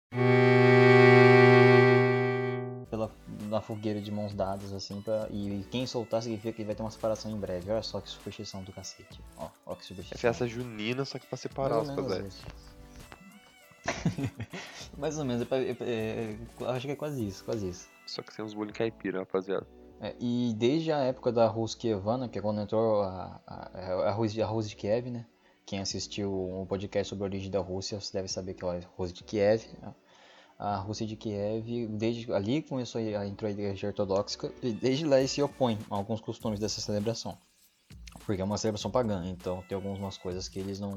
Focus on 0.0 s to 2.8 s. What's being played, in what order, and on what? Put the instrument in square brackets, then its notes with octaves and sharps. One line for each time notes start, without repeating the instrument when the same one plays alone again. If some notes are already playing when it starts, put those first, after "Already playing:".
[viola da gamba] B2 F#4 G4